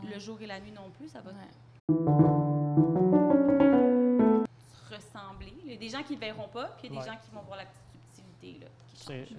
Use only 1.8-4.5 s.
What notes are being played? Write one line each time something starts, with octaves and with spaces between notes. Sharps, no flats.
E3
D3
E3
D3
E3
F#3
D4
C#4
C#4
C#4
B3
A3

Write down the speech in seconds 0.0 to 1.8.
le jour et la nuit non plus. Ça va Ouais.